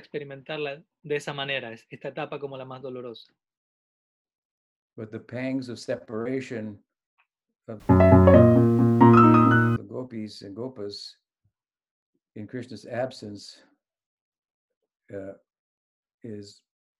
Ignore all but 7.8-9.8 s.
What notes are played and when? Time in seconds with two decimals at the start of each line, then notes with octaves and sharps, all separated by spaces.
7.89 F#2
8.00 E5
8.12 F#2
8.27 C#5
8.34 A#2 D#5
8.56 A#2
8.79 A#2
9.01 A#2 A#5
9.13 D#6
9.17 E6
9.23 D#4
9.34 D#6
9.46 A#2
9.51 F#6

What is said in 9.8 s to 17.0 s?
the gopis and gopas in Krishna's absence uh, is